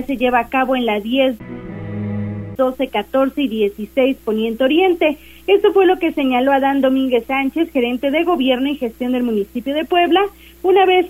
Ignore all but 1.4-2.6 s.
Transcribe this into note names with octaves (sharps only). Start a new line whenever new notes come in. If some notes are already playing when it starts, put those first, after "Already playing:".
Already playing: B2 F#3 B3 E4
G#2 E3 G3